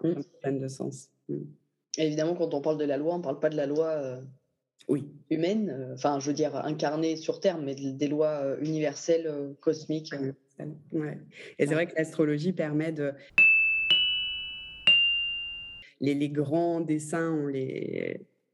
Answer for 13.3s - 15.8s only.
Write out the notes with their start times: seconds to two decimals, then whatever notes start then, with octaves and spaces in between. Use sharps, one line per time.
13.38 E7
13.90 F#7
14.87 F7